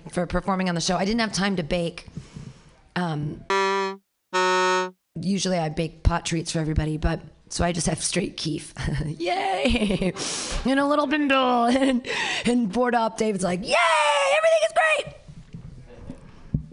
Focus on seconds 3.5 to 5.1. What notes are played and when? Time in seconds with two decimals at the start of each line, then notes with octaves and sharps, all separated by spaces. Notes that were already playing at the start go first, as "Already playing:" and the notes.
Already playing: G3
4.34 F#3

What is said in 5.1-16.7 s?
usually I bake pot treats for everybody, but so I just have straight keef. Yay! And a little bindle and and board up. David's like, Yay! Everything is great.